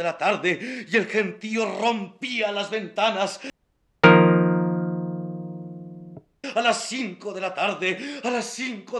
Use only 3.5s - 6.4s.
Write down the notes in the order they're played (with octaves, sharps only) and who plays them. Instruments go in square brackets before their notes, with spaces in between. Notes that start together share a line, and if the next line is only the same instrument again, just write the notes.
[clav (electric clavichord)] D#3 F3 A#3 A#4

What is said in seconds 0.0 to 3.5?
la tarde y el gentío rompía las ventanas